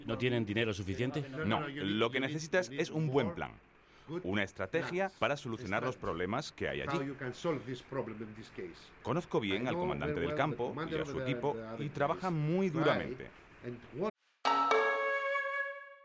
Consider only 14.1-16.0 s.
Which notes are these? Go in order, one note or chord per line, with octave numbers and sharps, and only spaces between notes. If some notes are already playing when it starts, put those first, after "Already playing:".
C#3 A#5 E6
A4 C#5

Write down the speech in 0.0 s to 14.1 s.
¿No tienen dinero suficiente? No, lo que necesitas es un buen plan. Una estrategia para solucionar los problemas que hay allí. Conozco bien al comandante del campo y a su equipo y trabaja muy duramente.